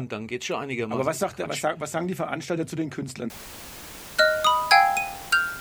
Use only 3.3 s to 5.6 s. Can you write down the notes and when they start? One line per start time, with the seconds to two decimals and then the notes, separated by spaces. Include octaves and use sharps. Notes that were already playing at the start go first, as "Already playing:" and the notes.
4.19 D#5 F6 F#6
4.44 B5 D#6
4.71 F5 G5 G#5 E6 G#6
4.97 D#7
5.32 F6 G6 F7